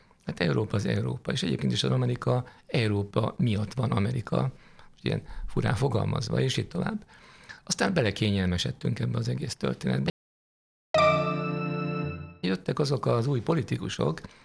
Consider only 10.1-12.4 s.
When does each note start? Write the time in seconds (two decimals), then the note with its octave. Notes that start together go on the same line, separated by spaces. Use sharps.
10.94 F2 D3 D#5 D6 E6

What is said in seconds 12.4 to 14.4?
Jöttek azok az új politikusok,